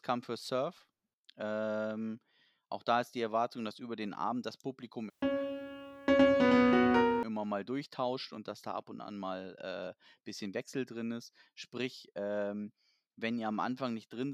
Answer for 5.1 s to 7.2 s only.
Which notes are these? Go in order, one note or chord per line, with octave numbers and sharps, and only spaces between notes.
C#4
C#4
C#4
B3
B3
F#4
A#4